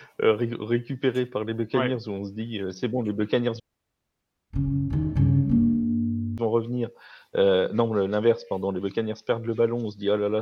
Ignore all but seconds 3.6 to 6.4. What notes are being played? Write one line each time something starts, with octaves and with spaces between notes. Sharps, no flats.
F#2 C#3
E2 D#3
G2 C#3
G2 A#3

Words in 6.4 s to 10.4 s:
vont revenir. Euh, non, l'inverse, pardon, les Buccaneers perdent le ballon, on se dit oh là là,